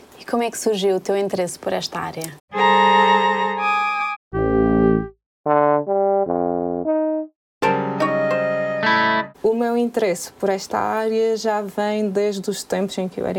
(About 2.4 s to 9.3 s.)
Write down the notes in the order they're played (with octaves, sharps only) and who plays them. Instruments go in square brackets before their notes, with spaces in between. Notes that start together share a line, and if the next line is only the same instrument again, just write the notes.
[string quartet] G3 G#4 A4 C5 A#5 A#6
G#5 D6 D#6
[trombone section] A1 [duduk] G4
[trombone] D3
G3
F2
D#4
[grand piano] C#3 F#3 G3 [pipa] A#4 C5 A5
[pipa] D#4 C#5 [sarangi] D#5
[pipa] C5
[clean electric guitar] A3 E4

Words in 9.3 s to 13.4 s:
O meu interesse por esta área já vem desde os tempos em que eu era